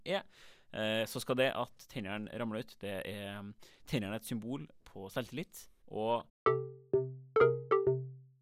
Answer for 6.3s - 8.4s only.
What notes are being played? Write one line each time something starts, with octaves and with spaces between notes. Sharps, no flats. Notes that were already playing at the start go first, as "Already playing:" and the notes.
C3 G4 A4
C3
A4
C3 G#4 A#4
G4 A4
C3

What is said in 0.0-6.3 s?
er. Uh, så skal det at tennene ramler ut, det er Tennene er et symbol på selvtillit. Og